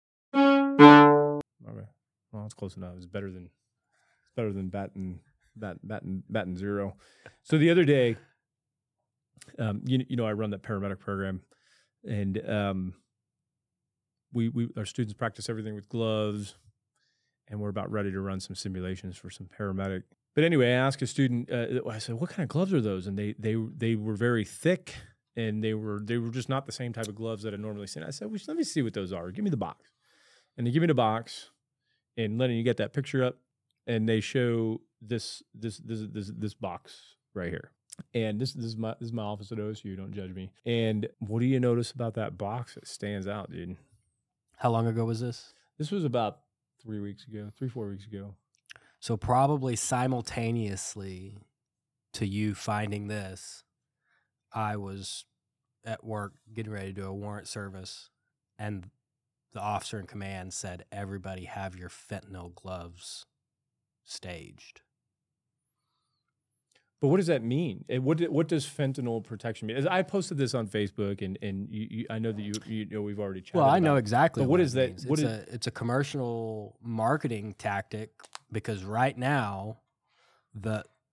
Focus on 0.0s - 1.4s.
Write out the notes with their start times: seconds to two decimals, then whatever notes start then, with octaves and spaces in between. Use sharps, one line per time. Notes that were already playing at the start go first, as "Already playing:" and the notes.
0.34 C#4
0.79 D3 D4